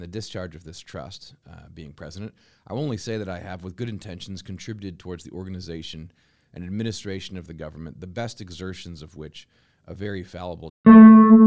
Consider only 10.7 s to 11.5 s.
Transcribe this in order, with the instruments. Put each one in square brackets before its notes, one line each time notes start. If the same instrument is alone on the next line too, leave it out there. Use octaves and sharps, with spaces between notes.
[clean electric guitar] A3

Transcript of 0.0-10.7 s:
the discharge of this trust, uh, being president, I only say that I have, with good intentions, contributed towards the organization and administration of the government, the best exertions of which a very fallible